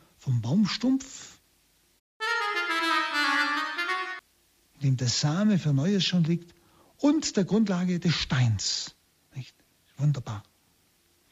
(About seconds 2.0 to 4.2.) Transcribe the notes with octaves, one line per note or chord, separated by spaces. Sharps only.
A4
A#4
G#4
F4
E4
E4
D#4
D4
C#4
D4
D#4
F4
F#4